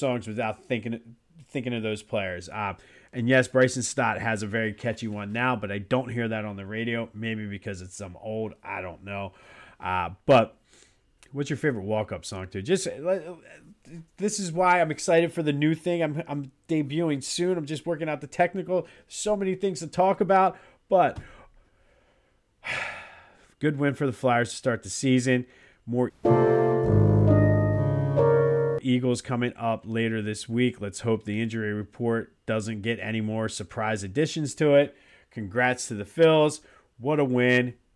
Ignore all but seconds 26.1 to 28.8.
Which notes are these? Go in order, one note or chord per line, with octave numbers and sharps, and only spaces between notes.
C3 A#3 F4 A4 D5
G#1
D4 D#5
C#3
A#4 C#5 D5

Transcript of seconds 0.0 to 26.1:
songs without thinking thinking of those players. Uh, and yes, Bryson Stott has a very catchy one now, but I don't hear that on the radio. Maybe because it's some old. I don't know. Uh, but what's your favorite walk up song to? Just uh, this is why I'm excited for the new thing. I'm I'm debuting soon. I'm just working out the technical. So many things to talk about, but good win for the Flyers to start the season. More